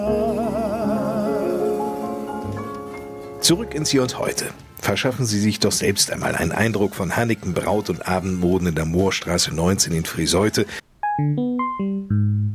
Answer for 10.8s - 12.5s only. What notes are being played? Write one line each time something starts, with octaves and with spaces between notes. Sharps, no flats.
G#5
D3
B3
C6
G3
G#2